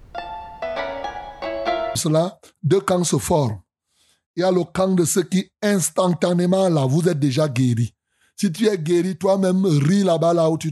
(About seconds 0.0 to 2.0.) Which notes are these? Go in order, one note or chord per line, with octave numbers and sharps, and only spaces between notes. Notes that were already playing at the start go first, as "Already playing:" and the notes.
F5 A5
B3 E5
C#4 A#4 D5 F#5 B5
G#5
E4 G#4 C#5
F4 A#4 E5 F5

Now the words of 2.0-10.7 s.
cela, deux camps se forment. Il y a le camp de ceux qui, instantanément, là, vous êtes déjà guéris. Si tu es guéri, toi-même, ris là-bas, là où tu